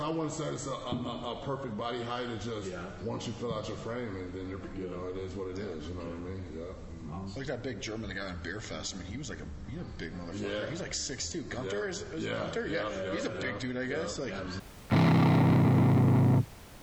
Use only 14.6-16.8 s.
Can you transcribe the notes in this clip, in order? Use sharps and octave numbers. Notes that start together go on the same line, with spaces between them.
G#2 C3 E3